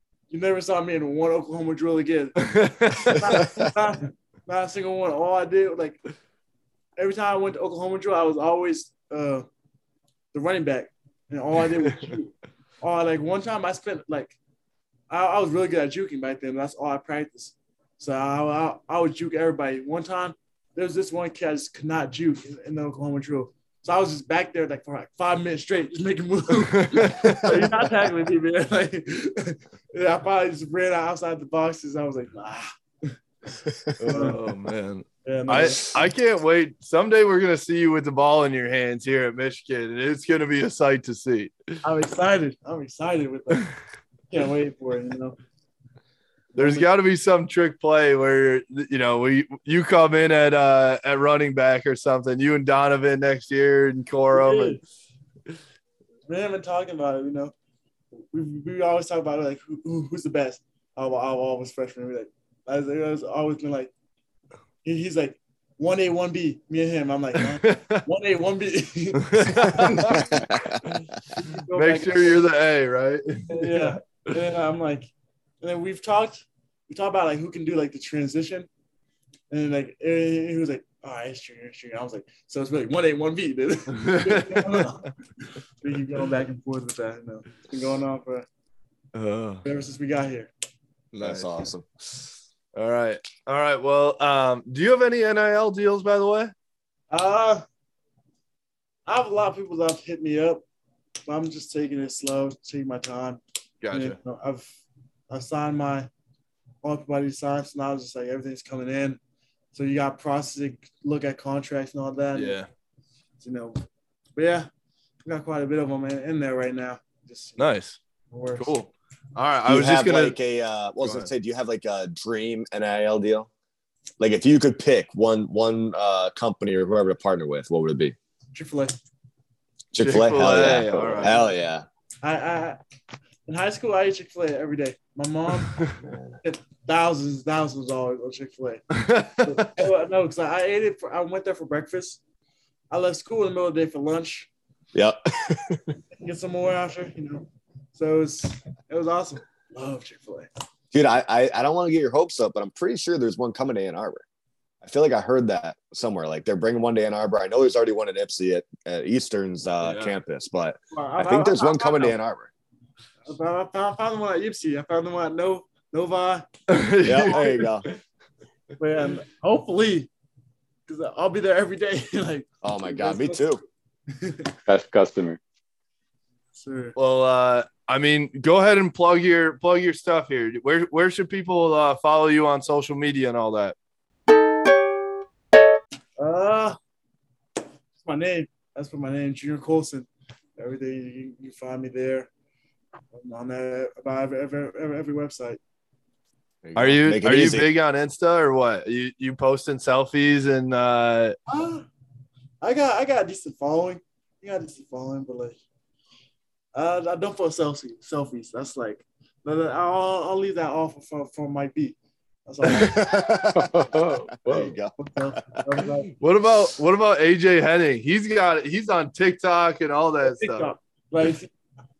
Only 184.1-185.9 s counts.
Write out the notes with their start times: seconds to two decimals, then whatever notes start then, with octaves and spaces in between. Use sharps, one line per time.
184.28 D#4 A4
184.65 G4 C#5
185.53 A4 C#5 D#5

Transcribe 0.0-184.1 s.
you never saw me in one Oklahoma drill again. not, not, not, a single one. All I did, like every time I went to Oklahoma drill, I was always uh, the running back, and all I did was shoot. Or like one time, I spent like I, I, was really good at juking back then. That's all I practiced. So I, I, I would juke everybody. One time, there was this one kid I just could not juke in, in the Oklahoma drill. So I was just back there like for like five minutes straight, just making moves. you're not tackling me, man. Like, yeah, I probably just ran outside the boxes. I was like, ah. Oh man. Yeah, no, I, I can't wait. Someday we're gonna see you with the ball in your hands here at Michigan, and it's gonna be a sight to see. I'm excited. I'm excited with that. Can't wait for it. You know. There's got to be some trick play where you know we you come in at uh at running back or something. You and Donovan next year and Corum. And... We haven't been talking about it. You know, we, we always talk about it, like who, who's the best. I, I always freshman. We Like I was, I was always been like he, he's like one A one B. Me and him. I'm like one A one B. Make sure you're the A, right? yeah. And I'm like, and then we've talked we talked about like who can do like the transition, and like he was like, "All right, it's true, it's true." I was like, "So it's really one A, one B." Dude. we keep going back and forth with that. You know, it's been going on for uh, ever since we got here. That's nice. awesome. All right, all right. Well, um, do you have any NIL deals, by the way? Uh, I have a lot of people that have hit me up. But I'm just taking it slow, taking my time. Gotcha. You know, I've I signed my everybody signs. So now it's just like everything's coming in. So you got processing, look at contracts and all that. Yeah. You know, but yeah, we got quite a bit of them in, in there right now. Just nice. Cool. All right. I was just gonna like a uh, what was Go I say? Do you have like a dream NIL deal? Like if you could pick one one uh, company or whoever to partner with, what would it be? Chick Fil A. Chick Fil A. Hell yeah! Right. Hell yeah! I, I in high school I ate Chick Fil A every day. My mom thousands, thousands of dollars on Chick Fil A. no, because I ate it. For, I went there for breakfast. I left school in the middle of the day for lunch. Yep. get some more after, you know. So it was it was awesome. Love Chick Fil A. Dude, I, I I don't want to get your hopes up, but I'm pretty sure there's one coming to Ann Arbor. I feel like I heard that somewhere. Like they're bringing one to Ann Arbor. I know there's already one at Ypsi at, at Eastern's uh, yeah. campus, but well, I, I, think there's I, one coming to Ann Arbor. I found, I found the one at Ypsi. I found the one at No Nova. yeah, there you go. Man, hopefully, because I'll be there every day. like, oh my god, me too. Best customer. Sure. Well, uh, I mean, go ahead and plug your plug your stuff here. Where where should people uh, follow you on social media and all that?